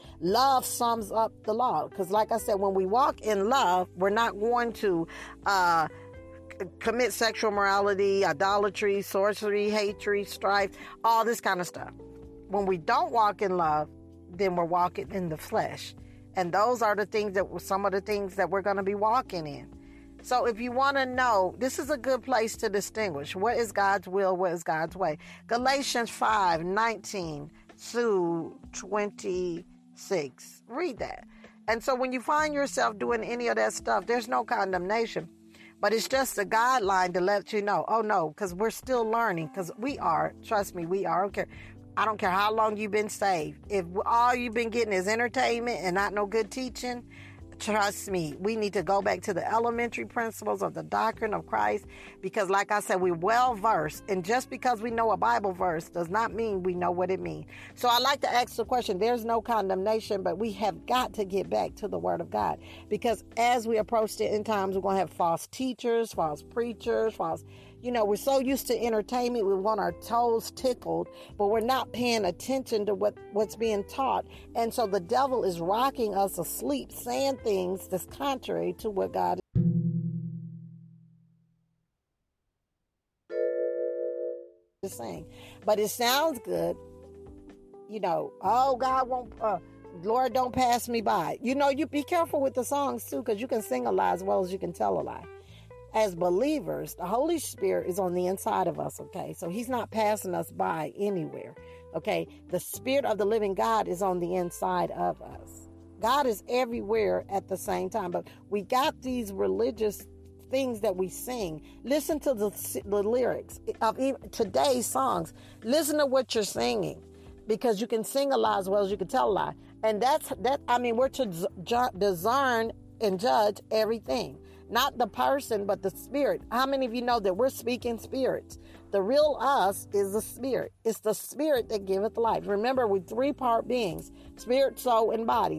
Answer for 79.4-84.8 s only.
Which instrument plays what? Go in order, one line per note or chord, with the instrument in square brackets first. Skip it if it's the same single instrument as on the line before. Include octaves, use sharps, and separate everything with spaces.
[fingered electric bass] B2 E3 F3
[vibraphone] F4 A4 B4 C#5 D#5